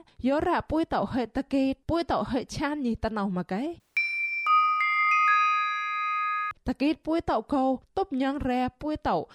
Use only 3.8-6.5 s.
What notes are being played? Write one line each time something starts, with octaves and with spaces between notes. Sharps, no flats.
D7
D#6
C7
D#7
G#6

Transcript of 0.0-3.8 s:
យោរ៉ាពួយតោហិតកេតពួយតោហិឆានញីតណៅមកឯ